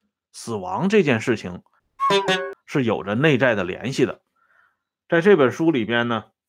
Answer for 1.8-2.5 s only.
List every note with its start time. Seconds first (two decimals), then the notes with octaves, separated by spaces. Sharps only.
2.00 C#6
2.09 G3 B5
2.27 F#3 C#5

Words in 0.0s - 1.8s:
死亡这件事情